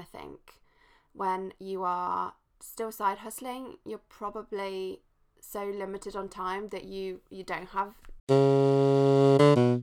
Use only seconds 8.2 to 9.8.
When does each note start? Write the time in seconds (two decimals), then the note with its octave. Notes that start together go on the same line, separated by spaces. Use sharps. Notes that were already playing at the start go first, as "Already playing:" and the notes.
8.30 C#3
9.39 D3
9.56 B2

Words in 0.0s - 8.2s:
I think when you are still side hustling, you're probably so limited on time that you you don't have